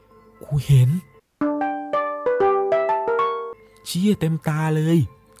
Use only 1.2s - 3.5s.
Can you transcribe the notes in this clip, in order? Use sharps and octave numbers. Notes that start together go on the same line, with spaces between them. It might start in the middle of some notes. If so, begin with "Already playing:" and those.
D4
G5
D5
B4
G4
E5
A5
A#4
C#6